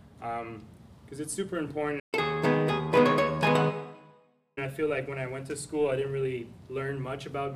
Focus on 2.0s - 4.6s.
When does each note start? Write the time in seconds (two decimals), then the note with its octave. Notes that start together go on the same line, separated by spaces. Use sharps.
2.14 A4
2.18 D#2 G#4
2.43 D#3 G#3 B3
2.68 D#2 G#4
2.93 D#3 G#3 B3 B4
3.06 C#5
3.18 D#2 C#5
3.42 D#3 G#3 B3 G#5
3.55 F#5